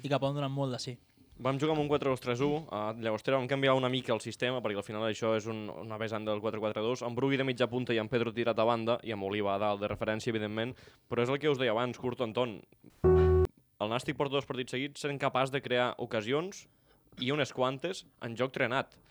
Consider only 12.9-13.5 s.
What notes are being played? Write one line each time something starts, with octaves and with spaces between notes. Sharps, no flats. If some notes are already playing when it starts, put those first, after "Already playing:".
E2 F#4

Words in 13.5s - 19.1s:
El Nàstic porta dos partits seguits sent capaç de crear ocasions i unes quantes en joc trenat.